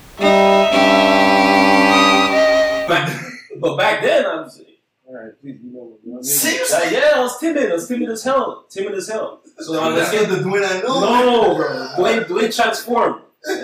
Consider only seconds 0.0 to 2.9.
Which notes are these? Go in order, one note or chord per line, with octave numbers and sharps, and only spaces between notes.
G3 D#4 E5
G2 C#4 G4
D#6
D#5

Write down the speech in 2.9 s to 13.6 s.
back- but back then I was like, all right, please, you know, you know what I mean? Seriously? Like, yeah, I was timid, I was timid as hell, timid as hell. So I That's let's not get the Dwayne I know. no, bro, Dwayne, Dwayne transformed.